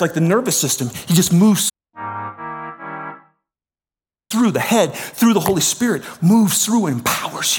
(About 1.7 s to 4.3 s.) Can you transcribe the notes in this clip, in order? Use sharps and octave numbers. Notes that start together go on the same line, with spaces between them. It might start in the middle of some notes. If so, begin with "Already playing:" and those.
G#2 G3 A#3 D#4
D#3 A#3 E4
D#3 G3 C#4 E4